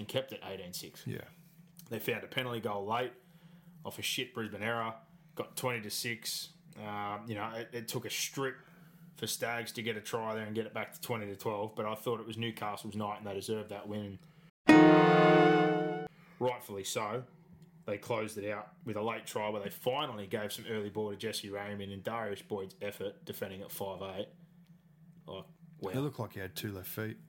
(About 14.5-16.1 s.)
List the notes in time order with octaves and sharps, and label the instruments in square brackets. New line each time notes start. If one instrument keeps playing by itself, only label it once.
[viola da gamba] D#3 F3 F4 [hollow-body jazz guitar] D#4 [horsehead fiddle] A4 F#5